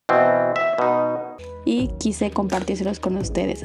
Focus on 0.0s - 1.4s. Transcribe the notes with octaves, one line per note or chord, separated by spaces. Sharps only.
B2 E3 C4
E5
B2 D#4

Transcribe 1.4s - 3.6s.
y quise compartírselos con ustedes.